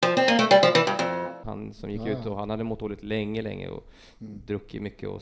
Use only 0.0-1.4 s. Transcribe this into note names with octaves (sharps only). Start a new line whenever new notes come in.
F3
C4
A#3
A3
G3
F3
E3
G2
F2